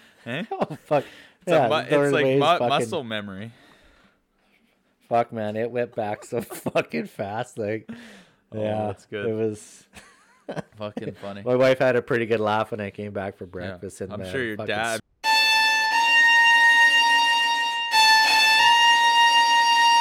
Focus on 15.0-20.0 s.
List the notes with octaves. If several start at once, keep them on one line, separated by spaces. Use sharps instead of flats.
A5
A#5
A5
A5
A#5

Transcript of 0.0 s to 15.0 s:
Eh? Oh fuck! It's, yeah, a mu- it's like mu- fucking- muscle memory. Fuck, man, it went back so fucking fast. Like, yeah, Oh, that's good. It was. Fucking funny. My wife had a pretty good laugh when I came back for Yeah. breakfast. And I'm sure your dad.